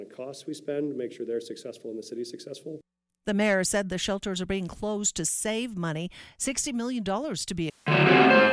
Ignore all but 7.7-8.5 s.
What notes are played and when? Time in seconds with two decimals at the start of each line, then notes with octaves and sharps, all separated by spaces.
7.88 D3 F#3
8.07 A3 C4 F#4 G4 F#5
8.30 G#2 C5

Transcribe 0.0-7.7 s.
of costs we spend, make sure they're successful and the city's successful. The mayor said the shelters are being closed to save money, $60 million to be